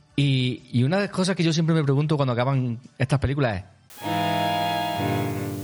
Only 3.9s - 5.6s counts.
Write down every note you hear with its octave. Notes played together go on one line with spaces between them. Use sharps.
G#2 E3 D#4 E4 F5 G#5
G2 A#2 D3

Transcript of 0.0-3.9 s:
Y, y una de las cosas que yo siempre me pregunto cuando acaban estas películas es,